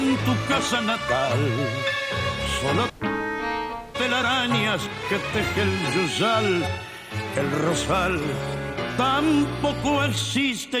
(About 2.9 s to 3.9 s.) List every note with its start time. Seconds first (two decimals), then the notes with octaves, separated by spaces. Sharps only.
3.02 A2 G#3 C#4 D#4 A4
3.38 A#3